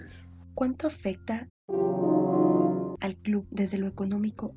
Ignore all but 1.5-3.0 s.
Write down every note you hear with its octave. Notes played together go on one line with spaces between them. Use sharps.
E2 C#3 F#3 F4 G4
D#4 F4
D#4 F4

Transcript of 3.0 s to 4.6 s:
al club desde lo económico